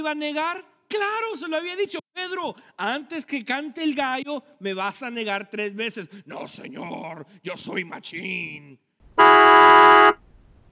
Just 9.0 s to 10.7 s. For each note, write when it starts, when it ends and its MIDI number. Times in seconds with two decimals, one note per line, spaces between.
9.19 10.09 64
9.19 10.09 66
9.19 10.09 68
9.19 10.09 83
9.19 10.09 89